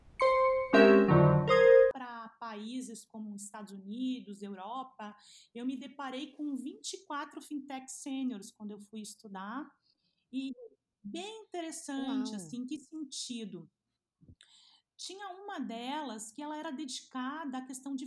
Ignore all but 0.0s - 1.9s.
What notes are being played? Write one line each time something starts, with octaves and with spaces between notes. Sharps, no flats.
C5 C6 C#7
G#3 C4 C#4 G4 A#4 E5
F2 D3 D#3 F#3
A#4 C5 D#6 G#6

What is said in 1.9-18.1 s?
para países como Estados Unidos, Europa, eu me deparei com 24 fintech seniors quando eu fui estudar e bem interessante, Uau. assim, que sentido? Tinha uma delas que ela era dedicada à questão de